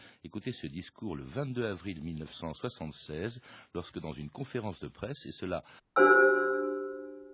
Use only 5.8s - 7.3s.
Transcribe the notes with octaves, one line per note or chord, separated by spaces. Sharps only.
D4 F#4 G4 C5 G#5 E6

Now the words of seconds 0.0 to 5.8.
Écoutez ce discours le 22 avril 1976, lorsque dans une conférence de presse, et cela